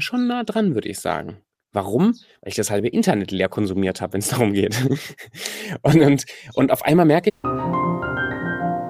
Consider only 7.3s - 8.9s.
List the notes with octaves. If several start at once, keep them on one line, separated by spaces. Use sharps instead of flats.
C3 D#6
A#5
F3
C6
F3
C3 F6
G6
C3
A#6
F3 G6
F3 F5